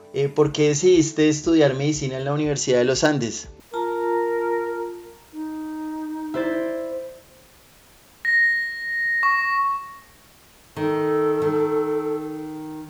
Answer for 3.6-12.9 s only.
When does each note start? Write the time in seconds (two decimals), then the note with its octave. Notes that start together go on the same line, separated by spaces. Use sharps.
3.74 F4 A#4 A5 A#5
5.32 D#4
6.34 E4 C5 D5
8.25 A#6
9.23 C#6
10.76 D#3 A4
11.42 D#3